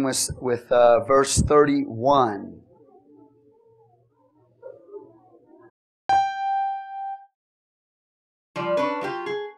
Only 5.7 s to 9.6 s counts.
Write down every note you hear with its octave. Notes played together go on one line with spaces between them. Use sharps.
G5
F3 G3 D5
C#4 D4 B4
F#3 F4 G4
G#4